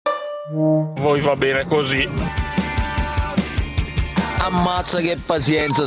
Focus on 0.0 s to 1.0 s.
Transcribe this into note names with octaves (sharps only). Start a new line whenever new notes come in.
D5
D#3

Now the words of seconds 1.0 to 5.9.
voi va bene così. Ammazza che pazienza